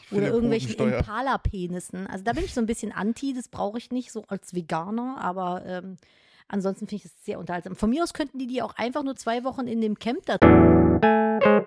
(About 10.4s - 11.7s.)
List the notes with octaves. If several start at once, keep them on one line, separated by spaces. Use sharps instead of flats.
A1 E2 E3 F#3 D4
A3 G#5
G#3 C5 C#5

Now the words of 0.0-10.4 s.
Oder irgendwelchen. Impala-Penissen. Also da bin ich so ein bisschen anti, das brauche ich nicht, so als Veganer, aber ähm, ansonsten finde ich das sehr unterhaltsam. Von mir aus könnten die die auch einfach nur zwei Wochen in dem Camp da